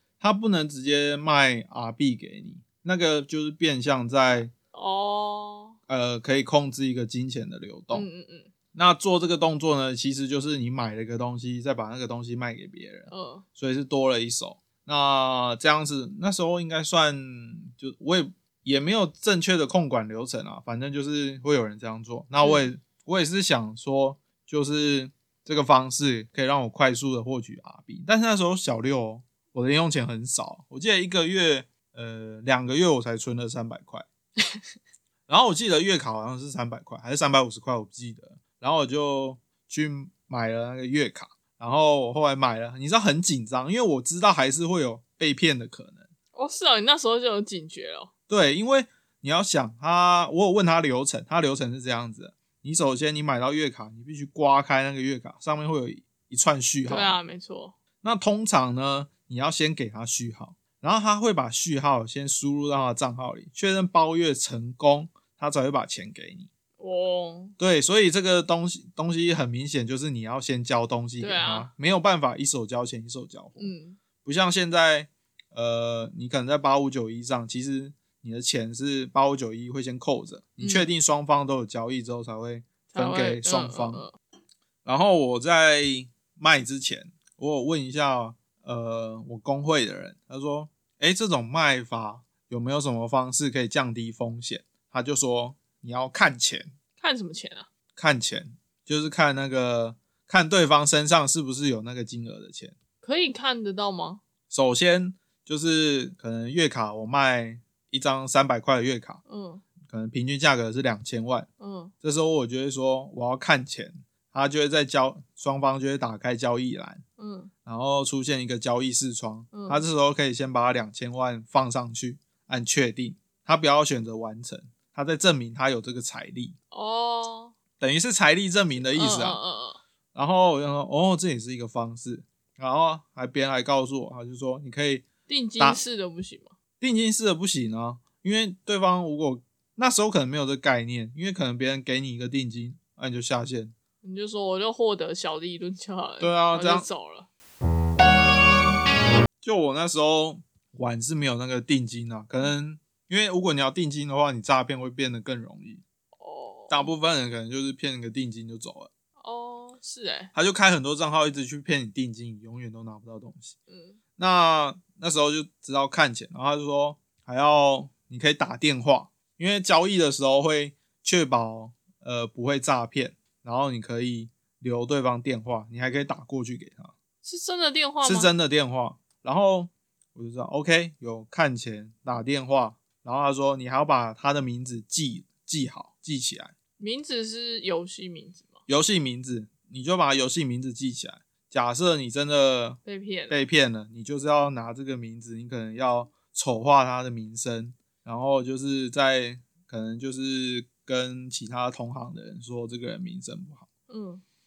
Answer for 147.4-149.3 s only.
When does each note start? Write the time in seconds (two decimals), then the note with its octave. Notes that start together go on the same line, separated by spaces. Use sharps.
147.61 E2
148.00 D#2 G3 C#5 F#5 C#6 D6 C#7
148.87 G2 A#2 G#3 C#4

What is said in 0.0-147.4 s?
他不能直接卖 RB 给你，那个就是变相在哦，呃可以控制一个金钱的流动。嗯嗯嗯那做这个动作呢，其实就是你买了一个东西，再把那个东西卖给别人。嗯所以是多了一手。那这样子，那时候应该算就我也也没有正确的控管流程啊，反正就是会有人这样做。那我也、我也是想说，就是 这个方式可以让我快速的获取 R B。但是那时候小六哦，我的零用钱很少，我记得一个月呃两个月我才存了三百块，然后我记得月卡好像是三百块还是三百五十块，我不记得。然后我就去买了那个月卡，然后我后来买了，你知道很紧张，因为我知道还是会有被骗的可能。哦，是哦，你那时候就有警觉哦。对，因为你要想他，我有问他流程，他流程是这样子的：你首先你买到月卡，你必须刮开那个月卡，上面会有一串序号。对啊，没错。那通常呢，你要先给他序号，然后他会把序号先输入到他的账号里，确认包月成功，他才会把钱给你。哦，对，所以这个东西东西很明显就是你要先交东西给他，对啊没有办法一手交钱一手交货。嗯，不像现在，呃，你可能在八五九一上，其实你的钱是八五九一会先扣着，你嗯确定双方都有交易之后才会分会给双方。嗯嗯然后我在卖之前，我有问一下，呃，我工会的人，他说，哎，这种卖法有没有什么方式可以降低风险？他就说你要看钱，看什么钱啊？看钱就是看那个看对方身上是不是有那个金额的钱。可以看得到吗？首先就是可能月卡我卖一张三百块的月卡，嗯可能平均价格是两千万，嗯这时候我就会说我要看钱，他就会在交双方就会打开交易栏，嗯然后出现一个交易视窗，嗯他这时候可以先把两千万放上去，按确定，他不要选择完成，他在证明他有这个财力，哦，等于是财力证明的意思啊。嗯嗯然后我就说哦，这也是一个方式，然后还别人还告诉我，他就说你可以定金式的不行吗？定金式的不行啊，因为对方如果那时候可能没有这概念，因为可能别人给你一个定金，那、你就下线。你就说我就获得小利润就好了。对啊这样走了。